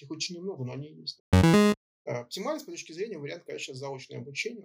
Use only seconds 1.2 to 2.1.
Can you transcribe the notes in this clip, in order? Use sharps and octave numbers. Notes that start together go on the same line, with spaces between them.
F#2
E3
G#3